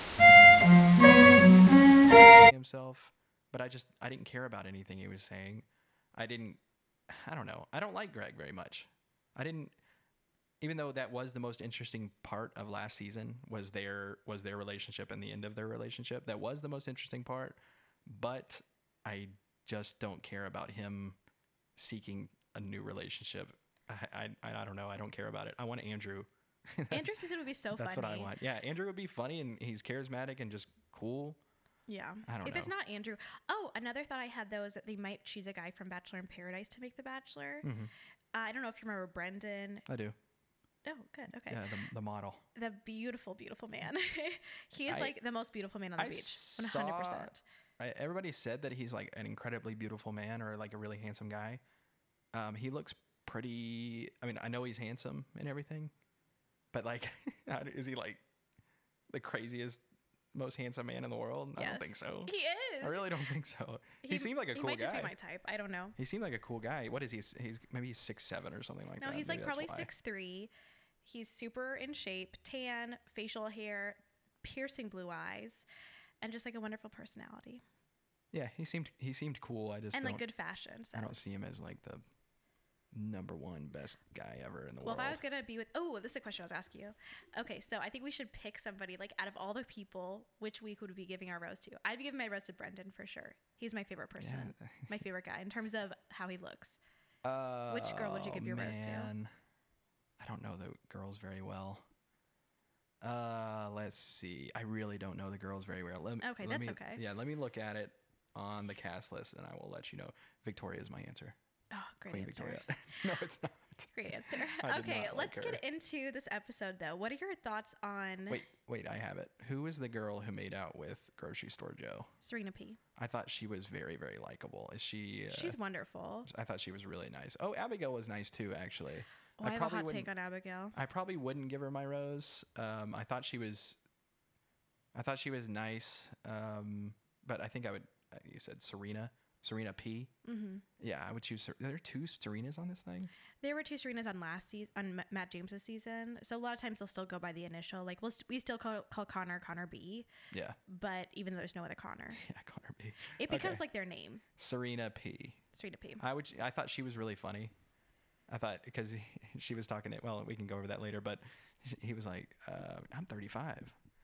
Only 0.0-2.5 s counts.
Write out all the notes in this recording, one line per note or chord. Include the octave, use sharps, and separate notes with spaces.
F5
F3
B3 C#5
F#3
C#4
A#4 F5